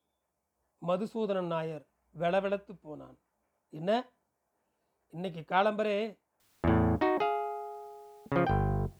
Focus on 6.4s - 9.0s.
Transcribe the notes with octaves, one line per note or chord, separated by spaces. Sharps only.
E2 A2
D#4 F#4
G#4 F5
C#3 F3
G1 G5